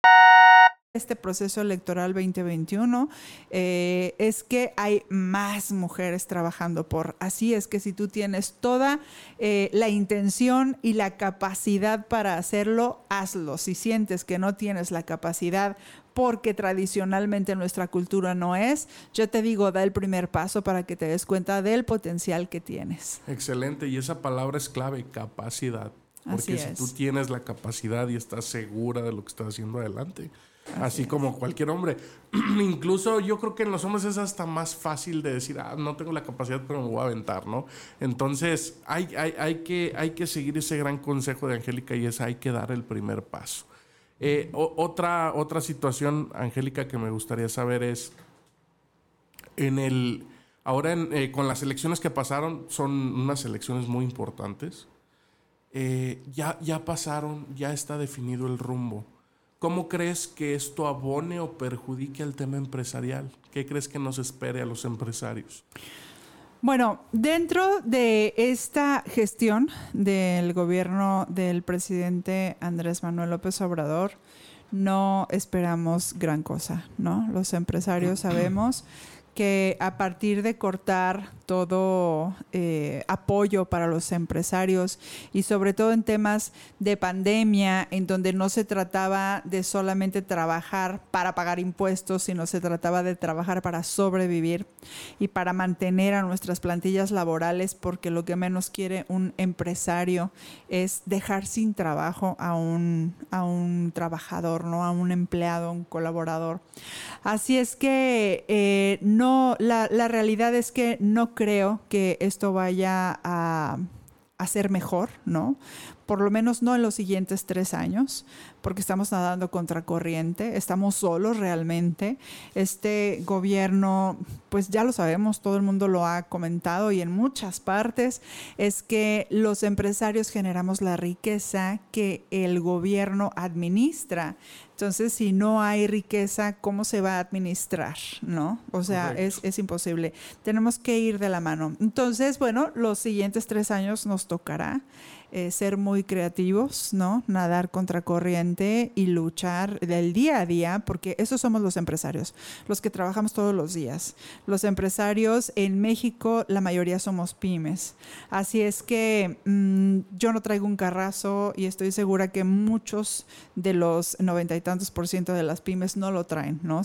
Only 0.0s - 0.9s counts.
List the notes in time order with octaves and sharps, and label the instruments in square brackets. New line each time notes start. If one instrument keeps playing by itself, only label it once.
[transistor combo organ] F#5 A#5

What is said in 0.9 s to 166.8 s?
este proceso electoral 2021 eh, es que hay más mujeres trabajando por. Así es que si tú tienes toda eh, la intención y la capacidad para hacerlo, hazlo. Si sientes que no tienes la capacidad porque tradicionalmente nuestra cultura no es, yo te digo, da el primer paso para que te des cuenta del potencial que tienes. Excelente, y esa palabra es clave, capacidad. Porque si tú tienes la capacidad y estás segura de lo que estás haciendo adelante, así, como cualquier hombre, incluso yo creo que en los hombres es hasta más fácil de decir, ah, no tengo la capacidad, pero me voy a aventar, ¿no? Entonces hay, hay, hay, que, hay que seguir ese gran consejo de Angélica y es hay que dar el primer paso. Eh, otra, otra situación, Angélica, que me gustaría saber es, en el, ahora eh, con las elecciones que pasaron, son unas elecciones muy importantes. Eh, ya, ya pasaron, ya está definido el rumbo. ¿Cómo crees que esto abone o perjudique al tema empresarial? ¿Qué crees que nos espere a los empresarios? Bueno, dentro de esta gestión del gobierno del presidente Andrés Manuel López Obrador, no esperamos gran cosa, ¿no? Los empresarios sabemos que a partir de cortar todo eh, apoyo para los empresarios y sobre todo en temas de pandemia, en donde no se trataba de solamente trabajar para pagar impuestos, sino se trataba de trabajar para sobrevivir y para mantener a nuestras plantillas laborales, porque lo que menos quiere un empresario es dejar sin trabajo a un, a un trabajador, ¿no? a un empleado, a un colaborador. Así es que eh, no no, la, realidad es que no creo que esto vaya a, ser mejor, ¿no? por lo menos no en los siguientes tres años, porque estamos nadando contra corriente, estamos solos realmente. Este gobierno, pues ya lo sabemos, todo el mundo lo ha comentado y en muchas partes, es que los empresarios generamos la riqueza que el gobierno administra. Entonces, si no hay riqueza, ¿cómo se va a administrar? ¿No? O sea, es, es, imposible. Tenemos que ir de la mano. Entonces, bueno, los siguientes tres años nos tocará eh, ser muy creativos, ¿no? Nadar contra corriente y luchar del día a día, porque esos somos los empresarios, los que trabajamos todos los días. Los empresarios en México, la mayoría somos pymes. Así es que mmm, yo no traigo un carrazo y estoy segura que muchos de los noventa y tantos por ciento de las pymes no lo traen, ¿no?